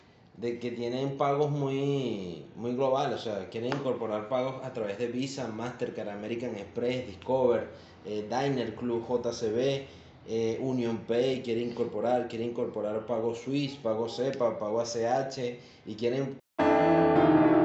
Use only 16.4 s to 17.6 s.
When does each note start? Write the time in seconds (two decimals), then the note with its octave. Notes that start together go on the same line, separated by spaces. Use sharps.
16.58 F2 D4 E4
16.78 E3
16.97 F2
17.15 C3 D#4 F4
17.35 F2
17.44 E4 F#4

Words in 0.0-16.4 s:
de que tienen pagos muy, muy globales. O sea, quieren incorporar pagos a través de Visa, Mastercard, American Express, Discover, eh, Diner Club, JCB. eh, Union Pay quiere incorporar, quiere incorporar pago Swiss, pago SEPA, pago ACH y quieren